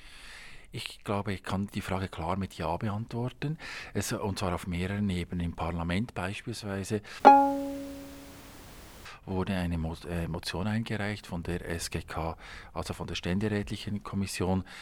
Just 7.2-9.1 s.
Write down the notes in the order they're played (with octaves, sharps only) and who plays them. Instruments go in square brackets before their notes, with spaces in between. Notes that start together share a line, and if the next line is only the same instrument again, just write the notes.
[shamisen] C#4 G#5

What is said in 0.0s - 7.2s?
Ich glaube, ich kann die Frage klar mit Ja beantworten. Es, und zwar auf mehreren Ebenen. Im Parlament beispielsweise